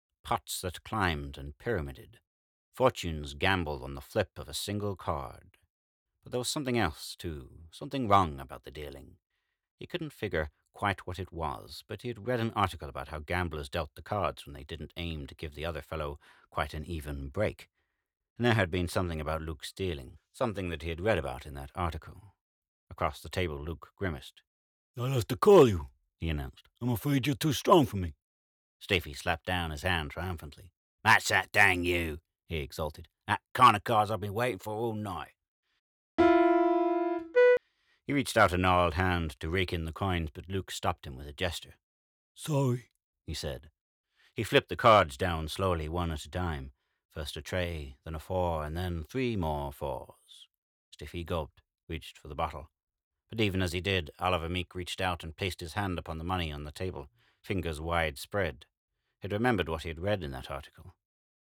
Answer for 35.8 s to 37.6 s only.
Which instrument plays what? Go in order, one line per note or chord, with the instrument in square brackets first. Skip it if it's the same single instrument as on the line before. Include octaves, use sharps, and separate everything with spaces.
[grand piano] E4 F4
[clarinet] B4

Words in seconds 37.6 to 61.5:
He reached out a gnarled hand to rake in the coins, but Luke stopped him with a gesture. Sorry, he said. He flipped the cards down slowly, one at a time. First a trey, then a four, and then three more fours. Stiffy gulped, reached for the bottle. But even as he did, Oliver Meek reached out and placed his hand upon the money on the table, fingers wide spread. He had remembered what he had read in that article.